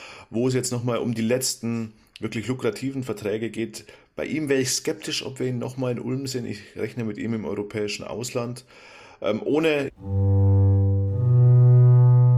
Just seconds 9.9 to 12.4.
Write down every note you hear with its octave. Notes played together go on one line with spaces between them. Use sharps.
G2
B2